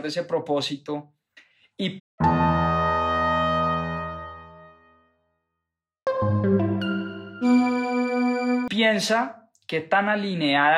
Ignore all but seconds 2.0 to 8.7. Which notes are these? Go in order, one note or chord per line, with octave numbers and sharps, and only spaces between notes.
E2 D#5 A5
C5
G#2
G3
E4
F6
B3 D7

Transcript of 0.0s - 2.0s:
de ese propósito y